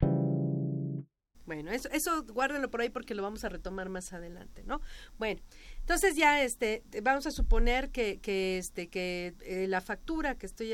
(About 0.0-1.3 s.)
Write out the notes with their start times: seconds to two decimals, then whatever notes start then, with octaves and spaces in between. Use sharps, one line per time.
0.02 C#3 E3 F3 G3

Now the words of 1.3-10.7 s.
Bueno, eso, eso guárdenlo por ahí porque lo vamos a retomar más adelante, ¿no? Bueno, entonces ya este, vamos a suponer que, que este, que eh, la factura que estoy